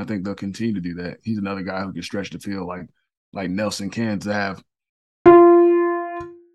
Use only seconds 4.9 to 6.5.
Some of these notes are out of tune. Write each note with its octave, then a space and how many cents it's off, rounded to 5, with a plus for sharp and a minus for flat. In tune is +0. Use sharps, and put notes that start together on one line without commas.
F4 -20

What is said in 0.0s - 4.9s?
I think they'll continue to do that. He's another guy who can stretch the field like like Nelson can to have.